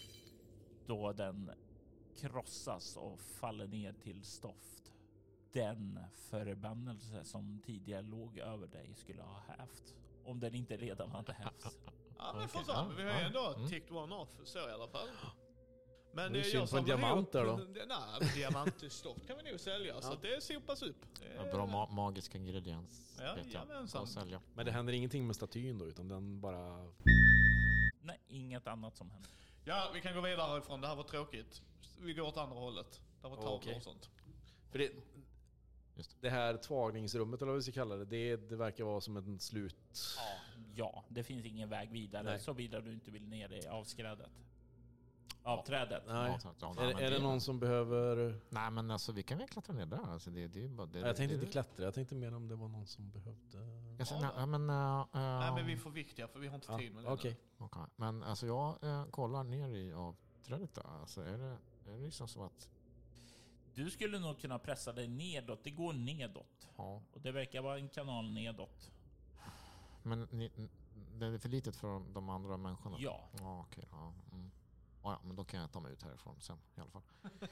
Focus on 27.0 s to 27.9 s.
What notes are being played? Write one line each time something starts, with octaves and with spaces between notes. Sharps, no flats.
A#1 A6 A#6